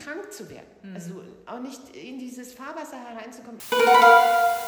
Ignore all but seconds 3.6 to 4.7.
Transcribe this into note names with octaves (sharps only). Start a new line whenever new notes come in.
B4
A#4
F#5
B5
F5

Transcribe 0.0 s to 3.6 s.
krank zu werden. Mhm. Also auch nicht in dieses Fahrwasser hereinzukommen,